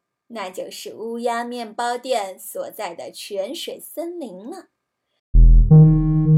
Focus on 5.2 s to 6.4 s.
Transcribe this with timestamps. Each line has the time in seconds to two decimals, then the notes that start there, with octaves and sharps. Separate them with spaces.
5.34 E1
5.70 D#3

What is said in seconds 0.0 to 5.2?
那就是乌鸦面包店所在的泉水森林了。